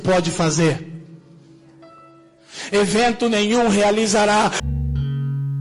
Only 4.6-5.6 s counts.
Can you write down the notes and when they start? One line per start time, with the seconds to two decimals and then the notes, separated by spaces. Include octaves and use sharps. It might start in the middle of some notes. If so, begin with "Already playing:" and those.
Already playing: C#2 A#3
4.95 C#3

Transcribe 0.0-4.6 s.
pode fazer. Evento nenhum realizará